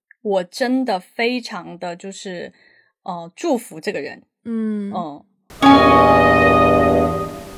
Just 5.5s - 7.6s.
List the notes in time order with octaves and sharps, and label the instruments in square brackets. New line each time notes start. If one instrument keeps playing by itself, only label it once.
[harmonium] E2 G2 [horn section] A#2 D#5 [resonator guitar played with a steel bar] C#4 C#5 G#5 [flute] D#6